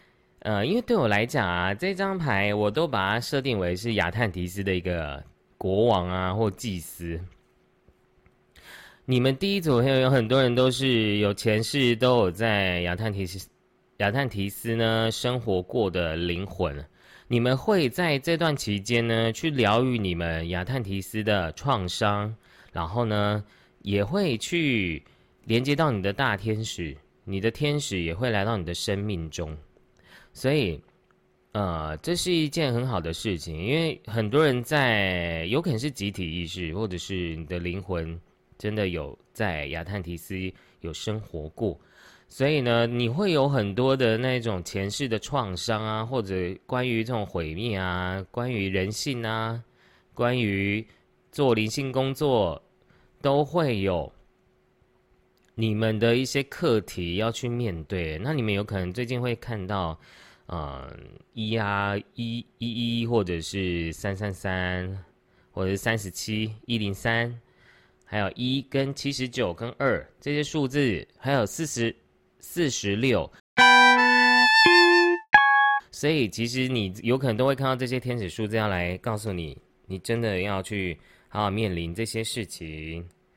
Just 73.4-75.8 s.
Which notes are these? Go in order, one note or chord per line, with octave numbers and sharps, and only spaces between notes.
B3 G5 B5
A5
F4
G#5 C#6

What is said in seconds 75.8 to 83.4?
所以其实你有可能都会看到这些天使数字，要来告诉你，你真的要去好好面临这些事情。